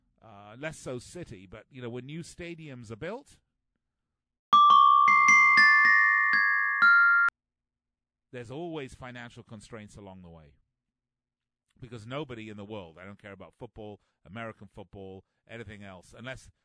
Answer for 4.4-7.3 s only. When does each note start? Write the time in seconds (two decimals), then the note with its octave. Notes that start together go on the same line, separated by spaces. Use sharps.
4.53 D6
4.70 C#6
5.08 C7
5.28 C7
5.57 A6
5.85 A#6
6.33 G#6
6.82 F6